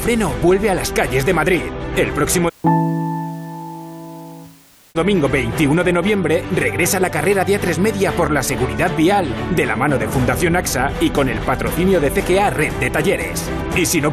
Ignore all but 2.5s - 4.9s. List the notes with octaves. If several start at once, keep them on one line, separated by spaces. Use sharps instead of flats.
E3 C#4 A5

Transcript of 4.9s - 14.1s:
domingo 21 de noviembre regresa la carrera de A3 Media por la seguridad vial, de la mano de Fundación AXA y con el patrocinio de CGA Red de Talleres. Y si no